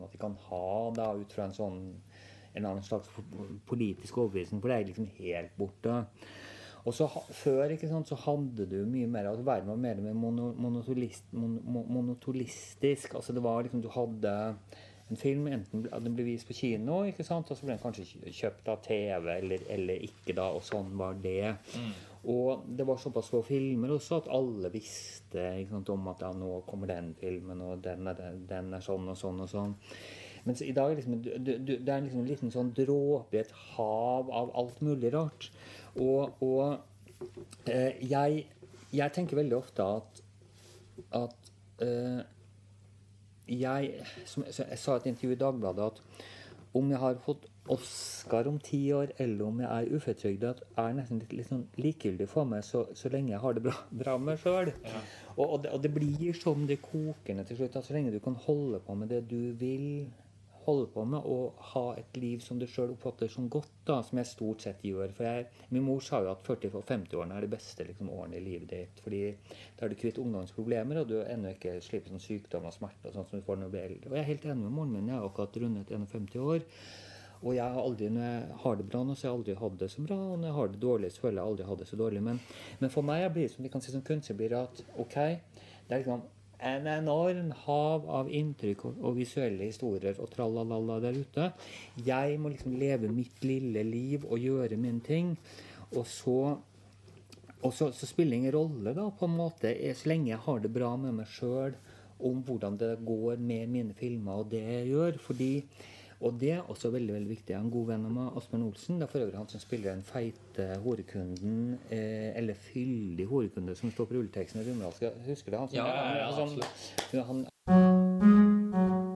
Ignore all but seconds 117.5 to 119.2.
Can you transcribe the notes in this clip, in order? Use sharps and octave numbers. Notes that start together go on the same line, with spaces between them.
F#3
G#3
F#3